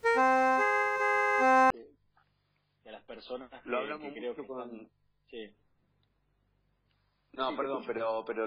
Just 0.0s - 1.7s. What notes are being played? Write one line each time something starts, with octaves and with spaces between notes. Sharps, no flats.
A#4
C4 C5
G#4
G#4
C4